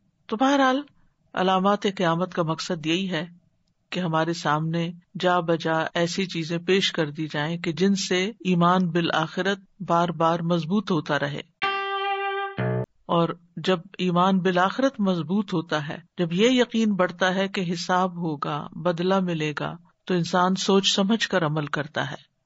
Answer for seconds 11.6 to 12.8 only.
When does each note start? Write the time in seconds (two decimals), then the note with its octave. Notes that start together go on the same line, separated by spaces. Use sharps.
11.63 G4
12.58 B1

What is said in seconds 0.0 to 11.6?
تو بہرحال علامات قیامت کا مقصد یہی ہے کہ ہمارے سامنے جا بجا ایسی چیزیں پیش کر دی جائیں کہ جن سے ایمان بالآخرت بار بار مضبوط ہوتا رہے